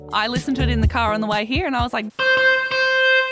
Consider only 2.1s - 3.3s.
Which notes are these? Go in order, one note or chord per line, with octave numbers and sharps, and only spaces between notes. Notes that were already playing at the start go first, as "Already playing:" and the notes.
C5
C5
C5